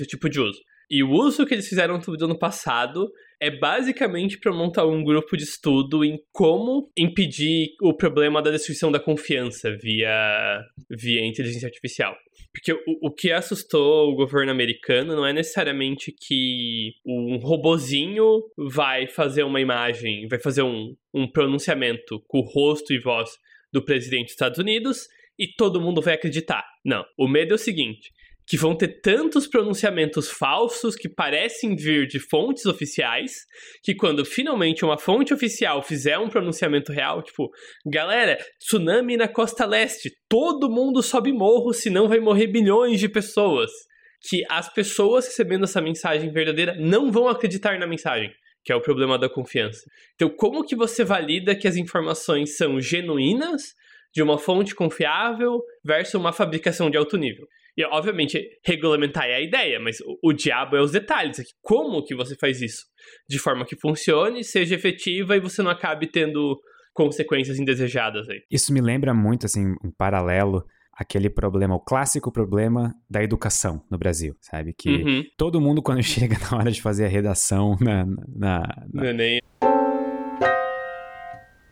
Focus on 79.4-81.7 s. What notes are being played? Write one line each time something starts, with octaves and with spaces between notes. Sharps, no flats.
C4 C#4 A4 C5 G5 A5
C5 F5 F#5 D#6 G6 A#6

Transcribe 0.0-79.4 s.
é tipo de uso. E o uso que eles fizeram no ano passado é basicamente para montar um grupo de estudo em como impedir o problema da destruição da confiança via, via inteligência artificial. Porque o, o que assustou o governo americano não é necessariamente que um robozinho vai fazer uma imagem, vai fazer um, um pronunciamento com o rosto e voz do presidente dos Estados Unidos e todo mundo vai acreditar. Não. O medo é o seguinte: que vão ter tantos pronunciamentos falsos que parecem vir de fontes oficiais, que quando finalmente uma fonte oficial fizer um pronunciamento real, tipo, galera, tsunami na costa leste, todo mundo sobe morro, senão vai morrer bilhões de pessoas. que as pessoas recebendo essa mensagem verdadeira não vão acreditar na mensagem, que é o problema da confiança. Então, como que você valida que as informações são genuínas, de uma fonte confiável, versus uma fabricação de alto nível? E, obviamente, regulamentar é a ideia, mas o, o diabo é os detalhes. Aqui. Como que você faz isso? De forma que funcione, seja efetiva e você não acabe tendo consequências indesejadas aí. Isso me lembra muito, assim, um paralelo aquele problema, o clássico problema da educação no Brasil, sabe? Que uhum. todo mundo, quando chega na hora de fazer a redação na, na, na no, Enem,